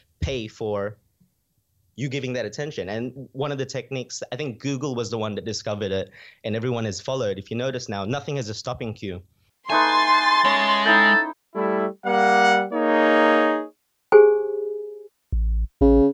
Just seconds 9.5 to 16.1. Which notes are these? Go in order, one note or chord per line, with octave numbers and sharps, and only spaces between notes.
A3 D#4 B4 G#5 C6 A6
G#3 C#4
D#4 E4 A4 G5
G3 A3 E4
G3 A#3 F#5
A#3 D#4 G#4 C#5
G4 G#4 C5 G#5
A1
A1 C#3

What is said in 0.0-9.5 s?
pay for you giving that attention. And one of the techniques, I think Google was the one that discovered it, and everyone has followed. If you notice now, nothing has a stopping cue.